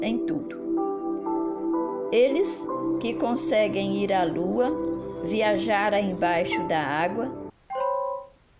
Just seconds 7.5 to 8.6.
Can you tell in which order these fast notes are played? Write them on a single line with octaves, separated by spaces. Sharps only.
G5 C6 C5 C#5 B5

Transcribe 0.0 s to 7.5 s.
em tudo. Eles que conseguem ir à lua, viajar embaixo da água,